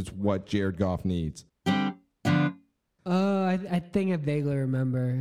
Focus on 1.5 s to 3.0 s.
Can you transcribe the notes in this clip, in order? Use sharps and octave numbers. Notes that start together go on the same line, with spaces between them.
D3 G3 C4 G4
D3 F3 B3 D4 F4